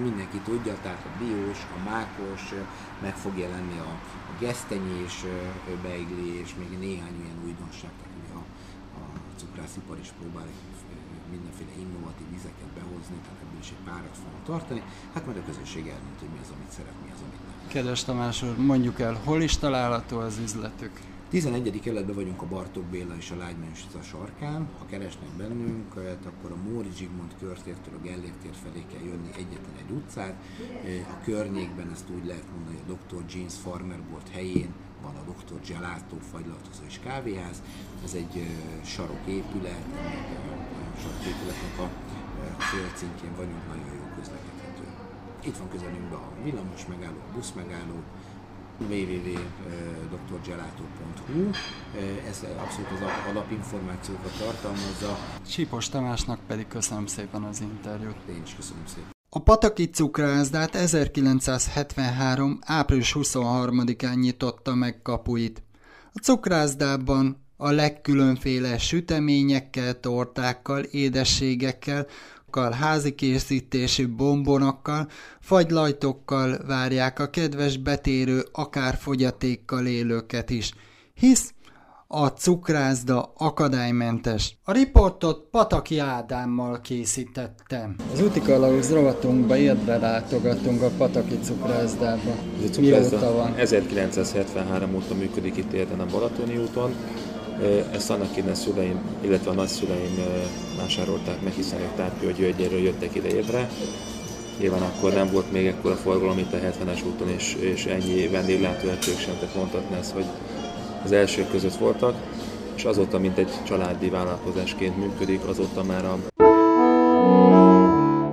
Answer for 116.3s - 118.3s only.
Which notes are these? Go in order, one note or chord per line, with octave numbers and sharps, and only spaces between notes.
E4 A4
B3
F#2
E4
D2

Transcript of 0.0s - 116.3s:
mindenki tudja, tehát a diós, a mákos, meg fog jelenni a, a gesztenyés beigli, és még néhány olyan újdonság, tehát a, a cukrászipar is próbál mindenféle innovatív vizeket behozni, tehát ebből is egy párat fogunk tartani. Hát majd a közösség eldönt, hogy mi az, amit szeret, mi az, amit nem. Kedves Tamás mondjuk el, hol is található az üzletük? 11. kerületben vagyunk a Bartók Béla és a Lágymányos a sarkán. Ha keresnek bennünk, akkor a Móri Zsigmond körtértől a Gellért felé kell jönni egyetlen egy utcát. A környékben ezt úgy lehet mondani, a Dr. Jeans Farmer Board helyén van a Dr. Gelato fagylaltozó és kávéház. Ez egy sarok épület, a sarok épületnek a, földszintjén vagyunk, nagyon jó közlekedhető. Itt van közelünkben a villamos megálló, a busz megálló, www.drgelato.hu Ez abszolút az alapinformációkat tartalmazza. Csípos Tamásnak pedig köszönöm szépen az interjút. Én is köszönöm szépen. A Pataki cukrászdát 1973. április 23-án nyitotta meg kapuit. A cukrászdában a legkülönféle süteményekkel, tortákkal, édességekkel, házi készítésű bombonokkal, fagylajtokkal várják a kedves betérő, akár fogyatékkal élőket is, hisz a cukrászda akadálymentes. A riportot Pataki Ádámmal készítettem. Az úti kalauz rovatunkba érdre látogatunk a Pataki cukrászdába. Ez a cukrászda van? 1973 óta működik itt érden a Balatoni úton. Ezt annak innen szüleim, illetve a nagyszüleim vásárolták meg, hiszen ők Tárpio Györgyéről jöttek ide évre. Nyilván akkor nem volt még ekkora forgalom itt a 70-es úton, és, és ennyi vendéglátóegység sem, tehát mondhatni ezt, hogy az elsők között voltak, és azóta, mint egy családi vállalkozásként működik, azóta már a,